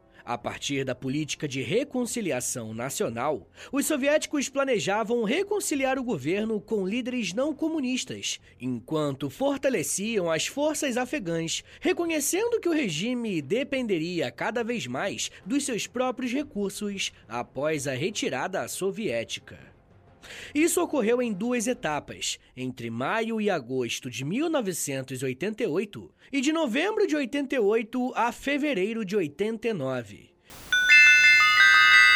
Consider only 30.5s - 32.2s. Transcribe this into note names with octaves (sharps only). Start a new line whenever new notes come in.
F#6
A6 C7 E7
F#6
A6 C7 E7
D#6
G6 B6
D#6
G6 B6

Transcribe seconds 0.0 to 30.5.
A partir da política de reconciliação nacional, os soviéticos planejavam reconciliar o governo com líderes não comunistas, enquanto fortaleciam as forças afegãs, reconhecendo que o regime dependeria cada vez mais dos seus próprios recursos após a retirada soviética. Isso ocorreu em duas etapas, entre maio e agosto de 1988 e de novembro de 88 a fevereiro de 89